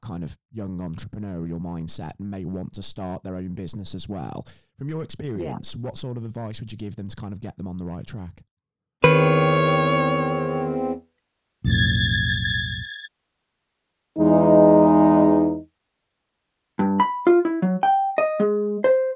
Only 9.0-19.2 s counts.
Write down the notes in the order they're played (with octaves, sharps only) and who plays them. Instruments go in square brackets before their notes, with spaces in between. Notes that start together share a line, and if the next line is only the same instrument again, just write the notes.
[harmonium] E2 C4 [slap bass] D#3 [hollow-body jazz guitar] B4 [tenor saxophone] C#5
[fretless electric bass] B1 F2 A2 [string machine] G#6 A6
[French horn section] E2 E3 G#3 D#4
[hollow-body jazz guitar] G2
B5
F4
E4
F#3
G5
D#5
G#3
C5